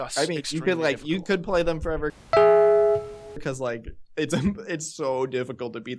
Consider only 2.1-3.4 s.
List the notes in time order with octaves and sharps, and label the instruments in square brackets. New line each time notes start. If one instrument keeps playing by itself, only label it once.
[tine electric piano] G#4 E5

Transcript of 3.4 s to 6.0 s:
because like it's it's so difficult to beat